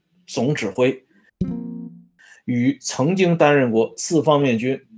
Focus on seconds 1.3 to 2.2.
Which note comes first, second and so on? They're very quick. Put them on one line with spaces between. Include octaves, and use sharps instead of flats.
F#3 C4 F3 A#3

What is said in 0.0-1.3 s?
总指挥，